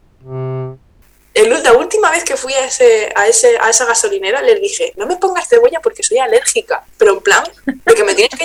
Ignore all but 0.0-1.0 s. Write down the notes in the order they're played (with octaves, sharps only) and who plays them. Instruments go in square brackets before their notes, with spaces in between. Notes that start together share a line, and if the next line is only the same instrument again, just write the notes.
[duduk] C3